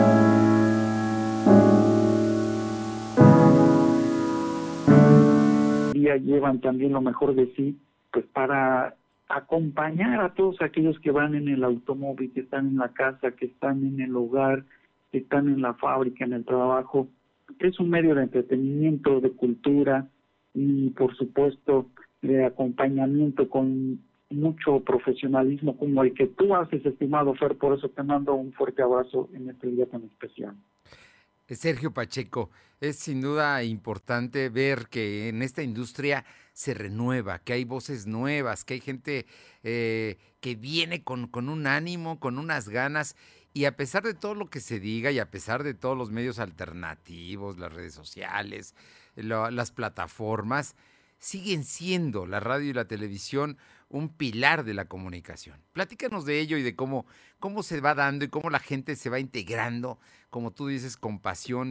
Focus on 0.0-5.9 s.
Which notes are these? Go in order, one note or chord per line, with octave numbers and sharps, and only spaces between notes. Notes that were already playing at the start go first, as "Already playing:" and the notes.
Already playing: A2 G#3 C#4 E4
A2 G#3 D4 F#4
C#3 E3 G#3 B3
D3 A3 D4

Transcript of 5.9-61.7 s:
día llevan también lo mejor de sí, pues para acompañar a todos aquellos que van en el automóvil, que están en la casa, que están en el hogar, que están en la fábrica, en el trabajo. Es un medio de entretenimiento, de cultura y por supuesto de acompañamiento con mucho profesionalismo como el que tú haces, estimado Fer, por eso te mando un fuerte abrazo en este día tan especial. Sergio Pacheco, es sin duda importante ver que en esta industria se renueva, que hay voces nuevas, que hay gente eh, que viene con, con un ánimo, con unas ganas, y a pesar de todo lo que se diga y a pesar de todos los medios alternativos, las redes sociales, las plataformas, siguen siendo la radio y la televisión un pilar de la comunicación. Platícanos de ello y de cómo, cómo se va dando y cómo la gente se va integrando, como tú dices, con pasión